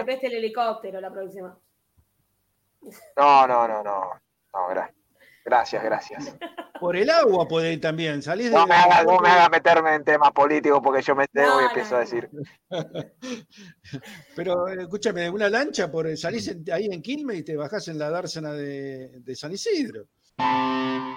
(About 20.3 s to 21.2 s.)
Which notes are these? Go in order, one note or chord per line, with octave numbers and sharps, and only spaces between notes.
C3 A5 B5